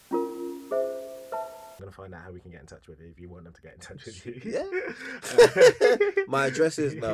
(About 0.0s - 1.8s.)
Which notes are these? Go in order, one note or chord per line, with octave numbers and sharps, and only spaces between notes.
C#4 F4 A#4
G#4 C5 E5
B4 E5 A5